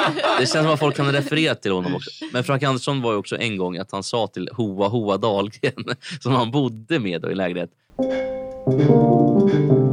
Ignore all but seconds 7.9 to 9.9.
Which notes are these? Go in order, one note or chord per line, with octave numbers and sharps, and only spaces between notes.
C4
C3
D3
A#3
D4
F4
D4
G3
D3
C3